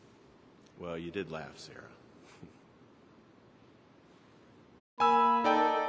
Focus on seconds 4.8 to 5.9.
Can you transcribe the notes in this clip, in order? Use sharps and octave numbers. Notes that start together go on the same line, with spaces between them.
A#3 G#5 B5 E6
D#4 A4 D5 G5